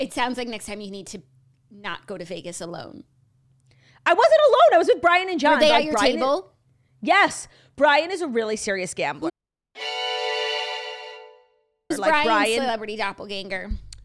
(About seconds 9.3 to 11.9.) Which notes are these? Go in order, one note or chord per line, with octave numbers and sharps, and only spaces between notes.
A4 B4 D5 F#5 B5 F6